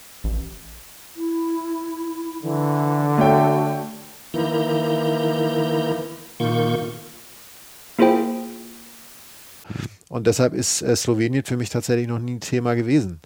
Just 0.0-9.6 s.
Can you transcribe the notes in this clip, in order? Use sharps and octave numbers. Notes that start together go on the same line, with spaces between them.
A1
E4
D3 E3
A3 F#4 C#5 G5
D#3 E3 A#3 E4 A#5 G6
A#2 D#3 A#3 F4 C#6 G6
A#3 E4 F4 G#4 C5 G5